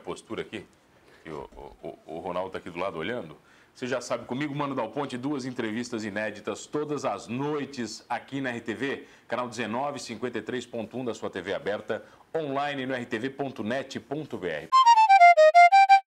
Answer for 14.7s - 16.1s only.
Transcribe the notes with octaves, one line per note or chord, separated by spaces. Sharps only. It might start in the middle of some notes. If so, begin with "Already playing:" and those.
C6
A#5
A5
G5
F5
D#5
F5
G5
G5